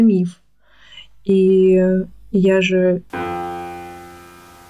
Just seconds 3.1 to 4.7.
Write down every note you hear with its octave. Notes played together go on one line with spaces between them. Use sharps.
F2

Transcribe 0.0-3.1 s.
миф. И я же